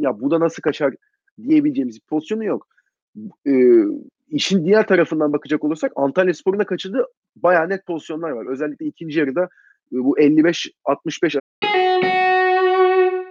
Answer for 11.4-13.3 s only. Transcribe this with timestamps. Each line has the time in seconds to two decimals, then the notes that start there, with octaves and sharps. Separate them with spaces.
11.63 G#4
11.74 F#4
12.03 F#4